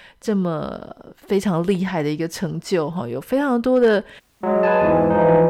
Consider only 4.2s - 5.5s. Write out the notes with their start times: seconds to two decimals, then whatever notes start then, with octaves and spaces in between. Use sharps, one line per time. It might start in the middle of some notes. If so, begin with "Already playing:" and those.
4.43 F#3 G#3
4.63 B4 G#5 A5
4.81 E2 G#2 E3
5.10 E3 F3 D#4